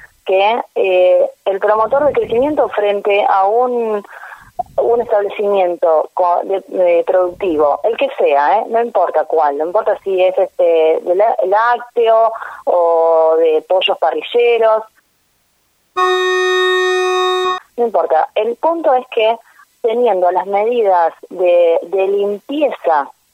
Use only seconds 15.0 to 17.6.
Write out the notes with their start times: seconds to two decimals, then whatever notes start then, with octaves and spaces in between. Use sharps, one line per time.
15.97 F#4 D#6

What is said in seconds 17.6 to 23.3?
no importa. El punto es que teniendo las medidas de, de limpieza